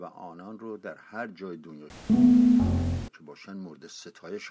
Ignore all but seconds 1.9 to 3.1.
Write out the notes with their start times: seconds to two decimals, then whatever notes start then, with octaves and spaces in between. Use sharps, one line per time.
2.09 A3 B3
2.59 F1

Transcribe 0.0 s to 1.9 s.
آنان رو در هر جای دنیا